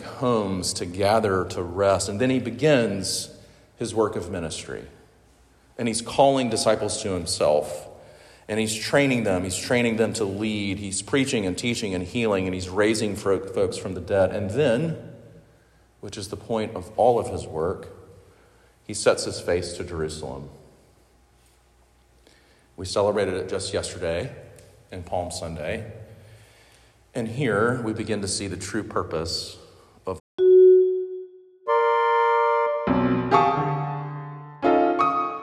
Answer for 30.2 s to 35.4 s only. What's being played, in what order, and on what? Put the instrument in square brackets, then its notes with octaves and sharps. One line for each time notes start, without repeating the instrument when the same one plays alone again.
[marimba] F#4
[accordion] A#4 D5 C6
[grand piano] B1 F2
G4 G#4 F5 A5 C#6 D#6
D3
C#4 D#4 F4 A4 D#5
C#6 D#6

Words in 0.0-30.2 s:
homes, to gather, to rest. And then he begins his work of ministry. And he's calling disciples to himself. And he's training them. He's training them to lead. He's preaching and teaching and healing. And he's raising folks from the dead. And then, which is the point of all of his work, he sets his face to Jerusalem. We celebrated it just yesterday in Palm Sunday. And here we begin to see the true purpose of